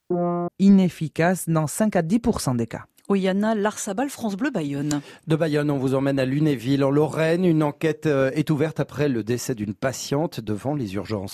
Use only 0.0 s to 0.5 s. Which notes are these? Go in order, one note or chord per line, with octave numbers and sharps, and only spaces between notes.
F3